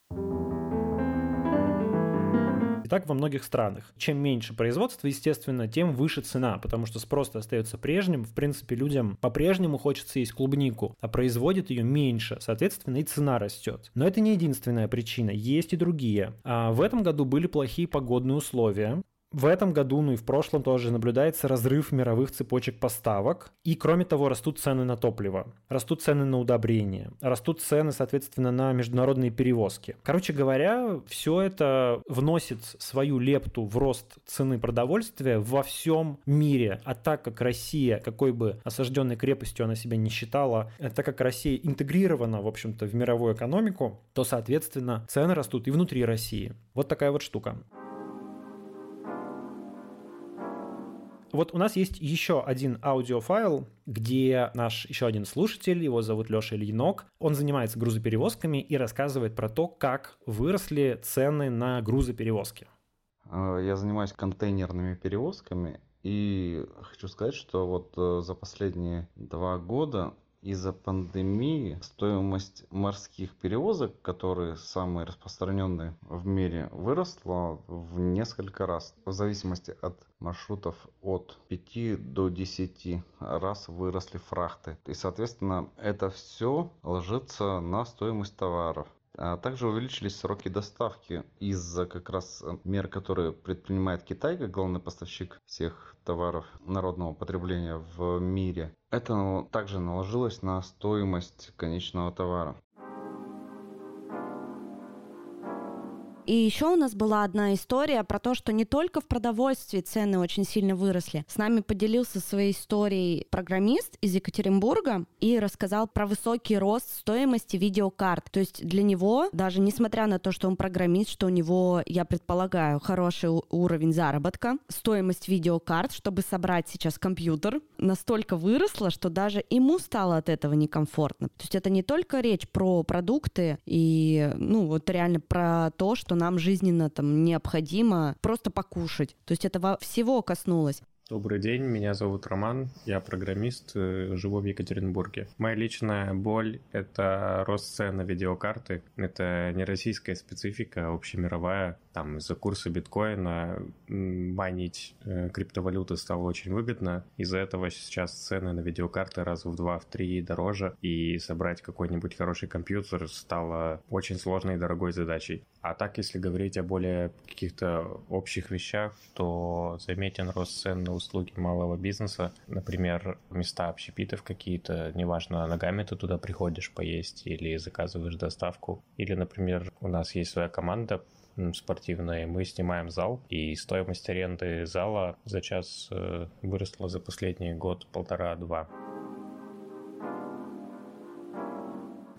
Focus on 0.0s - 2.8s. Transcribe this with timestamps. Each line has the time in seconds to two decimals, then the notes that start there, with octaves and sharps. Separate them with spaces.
0.10 F2
0.16 G3
0.30 E2
0.50 E2
0.71 E2 A3
0.85 A3
0.92 E2
0.98 C4
1.12 E2
1.33 E2
1.45 E4
1.52 G2 D4
1.67 D4
1.73 G2
1.80 A3
1.93 E3
2.13 G2
2.34 E3 A#3
2.47 C4
2.54 A2
2.60 A#3